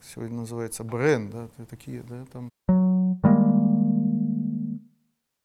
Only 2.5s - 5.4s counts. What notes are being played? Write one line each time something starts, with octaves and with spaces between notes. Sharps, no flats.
F#3
D#3 G3 G#3 A#3